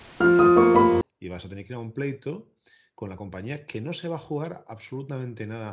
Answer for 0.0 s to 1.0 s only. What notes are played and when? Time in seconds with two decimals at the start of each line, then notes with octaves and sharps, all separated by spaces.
0.20 F3 F6
0.39 F3 D#6
0.56 A#3 C#6
0.75 A#3 B5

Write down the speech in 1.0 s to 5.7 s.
y vas a tener que ir a un pleito con la compañía que no se va a jugar absolutamente nada.